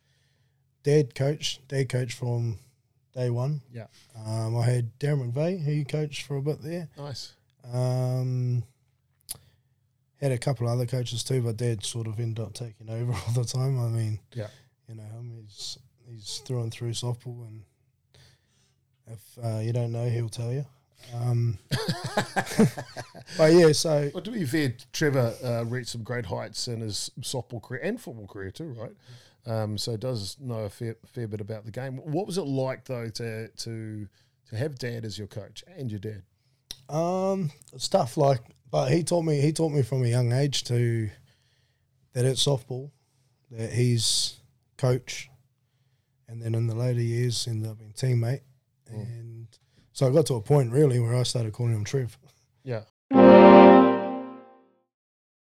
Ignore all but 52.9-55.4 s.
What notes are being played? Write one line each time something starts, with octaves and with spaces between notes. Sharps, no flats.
A#2 G3 C4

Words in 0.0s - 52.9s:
dad coach, dad coach from day one. Yeah. Um, I had Darren McVeigh, who coached for a bit there. Nice. Um, had a couple of other coaches too, but Dad sort of ended up taking over all the time. I mean, yeah, you know, I mean, he's he's through and through softball, and if uh, you don't know, he'll tell you. Um, but yeah, so. Well, to be fair, Trevor uh, reached some great heights in his softball career and football career too, right? Um, so does know a fair, fair bit about the game. What was it like though to to to have Dad as your coach and your dad? Um, stuff like but he taught me he taught me from a young age to that it's softball, that he's coach, and then in the later years ended up being teammate. Mm. And so I got to a point really where I started calling him Trev. Yeah.